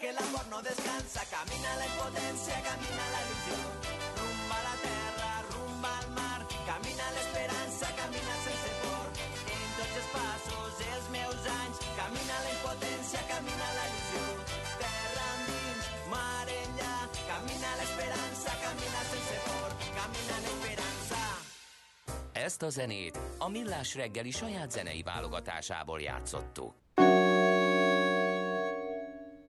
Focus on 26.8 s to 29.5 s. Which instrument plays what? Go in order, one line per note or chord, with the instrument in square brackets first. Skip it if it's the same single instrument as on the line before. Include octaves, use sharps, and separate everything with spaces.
[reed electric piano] F#3 F#4 [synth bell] C#4 D4 [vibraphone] A#4 E5 F#5 [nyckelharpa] C#5